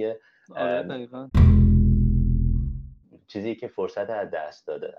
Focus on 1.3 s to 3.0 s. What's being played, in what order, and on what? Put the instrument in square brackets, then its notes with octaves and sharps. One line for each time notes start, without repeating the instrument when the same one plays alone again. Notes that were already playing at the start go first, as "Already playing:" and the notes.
[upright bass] E1 C2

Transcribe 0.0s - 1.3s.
یه آره